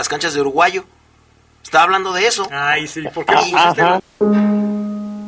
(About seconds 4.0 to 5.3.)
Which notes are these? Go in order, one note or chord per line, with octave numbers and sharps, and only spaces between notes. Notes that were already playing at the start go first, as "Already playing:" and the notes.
G#3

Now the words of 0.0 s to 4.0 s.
las canchas de Uruguayo. Estaba hablando de eso. Ay, sí, ¿por qué no pusiste los